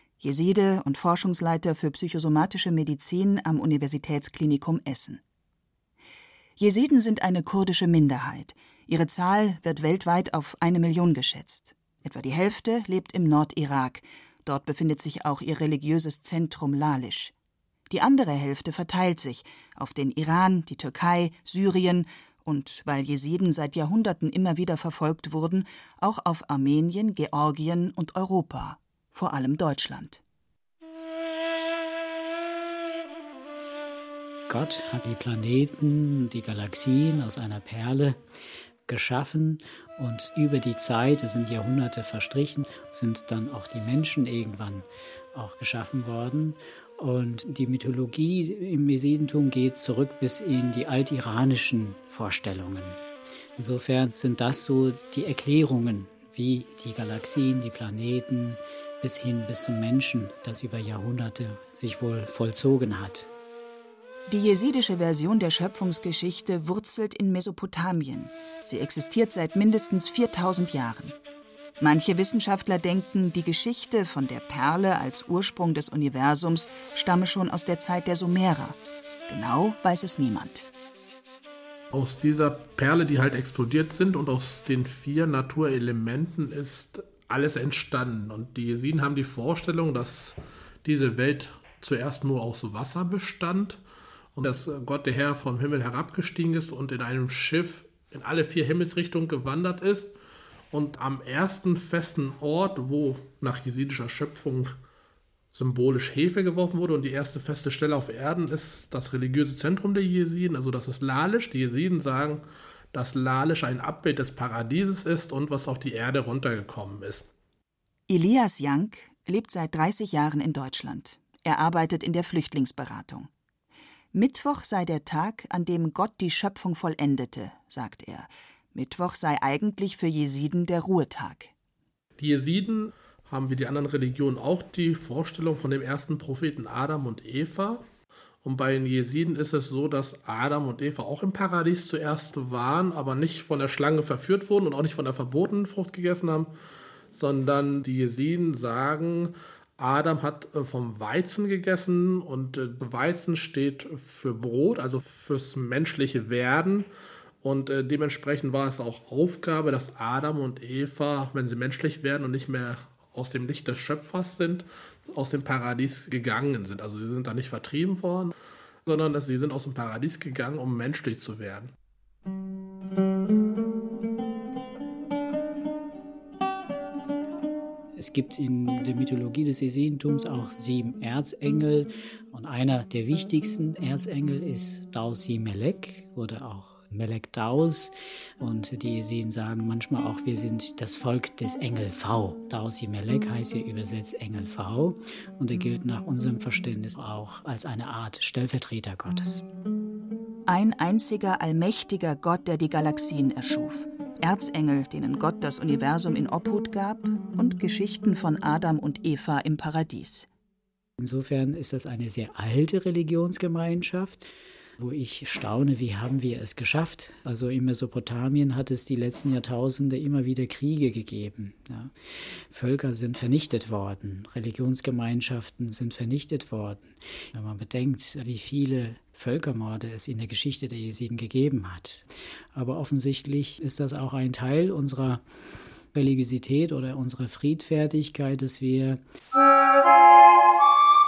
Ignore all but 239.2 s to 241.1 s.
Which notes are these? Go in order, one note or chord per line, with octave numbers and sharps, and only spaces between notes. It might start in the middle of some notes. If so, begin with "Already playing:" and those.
C#4 C#5 G5 E6
F4 D5 G#5 C6
C#6 D6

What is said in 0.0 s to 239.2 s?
Jeside und Forschungsleiter für psychosomatische Medizin am Universitätsklinikum Essen. Jesiden sind eine kurdische Minderheit. Ihre Zahl wird weltweit auf eine Million geschätzt. Etwa die Hälfte lebt im Nordirak. Dort befindet sich auch ihr religiöses Zentrum Lalisch. Die andere Hälfte verteilt sich auf den Iran, die Türkei, Syrien und weil Jesiden seit Jahrhunderten immer wieder verfolgt wurden, auch auf Armenien, Georgien und Europa, vor allem Deutschland. Gott hat die Planeten, die Galaxien aus einer Perle geschaffen und über die Zeit, es sind Jahrhunderte verstrichen, sind dann auch die Menschen irgendwann auch geschaffen worden. Und die Mythologie im Mesidentum geht zurück bis in die altiranischen Vorstellungen. Insofern sind das so die Erklärungen, wie die Galaxien, die Planeten bis hin bis zum Menschen, das über Jahrhunderte sich wohl vollzogen hat. Die jesidische Version der Schöpfungsgeschichte wurzelt in Mesopotamien. Sie existiert seit mindestens 4000 Jahren. Manche Wissenschaftler denken, die Geschichte von der Perle als Ursprung des Universums stamme schon aus der Zeit der Sumerer. Genau weiß es niemand. Aus dieser Perle, die halt explodiert sind und aus den vier Naturelementen ist alles entstanden. Und die Jesiden haben die Vorstellung, dass diese Welt zuerst nur aus Wasser bestand und dass Gott der Herr vom Himmel herabgestiegen ist und in einem Schiff in alle vier Himmelsrichtungen gewandert ist und am ersten festen Ort, wo nach jesidischer Schöpfung symbolisch Hefe geworfen wurde und die erste feste Stelle auf Erden ist das religiöse Zentrum der Jesiden, also das ist Lalisch. Die Jesiden sagen, dass Lalisch ein Abbild des Paradieses ist und was auf die Erde runtergekommen ist. Elias Jank lebt seit 30 Jahren in Deutschland. Er arbeitet in der Flüchtlingsberatung. Mittwoch sei der Tag, an dem Gott die Schöpfung vollendete, sagt er. Mittwoch sei eigentlich für Jesiden der Ruhetag. Die Jesiden haben wie die anderen Religionen auch die Vorstellung von dem ersten Propheten Adam und Eva. Und bei den Jesiden ist es so, dass Adam und Eva auch im Paradies zuerst waren, aber nicht von der Schlange verführt wurden und auch nicht von der verbotenen Frucht gegessen haben, sondern die Jesiden sagen, Adam hat äh, vom Weizen gegessen und äh, Weizen steht für Brot, also fürs menschliche Werden. Und äh, dementsprechend war es auch Aufgabe, dass Adam und Eva, wenn sie menschlich werden und nicht mehr aus dem Licht des Schöpfers sind, aus dem Paradies gegangen sind. Also sie sind da nicht vertrieben worden, sondern dass sie sind aus dem Paradies gegangen, um menschlich zu werden. Es gibt in der Mythologie des Jesidentums auch sieben Erzengel und einer der wichtigsten Erzengel ist Dausi Melek oder auch Melek Daus. Und die Jesiden sagen manchmal auch, wir sind das Volk des Engel V. Dausi Melek heißt hier übersetzt Engel V. Und er gilt nach unserem Verständnis auch als eine Art Stellvertreter Gottes. Ein einziger allmächtiger Gott, der die Galaxien erschuf. Erzengel, denen Gott das Universum in Obhut gab, und Geschichten von Adam und Eva im Paradies. Insofern ist das eine sehr alte Religionsgemeinschaft wo ich staune, wie haben wir es geschafft. Also in Mesopotamien hat es die letzten Jahrtausende immer wieder Kriege gegeben. Ja. Völker sind vernichtet worden, Religionsgemeinschaften sind vernichtet worden. Wenn man bedenkt, wie viele Völkermorde es in der Geschichte der Jesiden gegeben hat. Aber offensichtlich ist das auch ein Teil unserer Religiosität oder unserer Friedfertigkeit, dass wir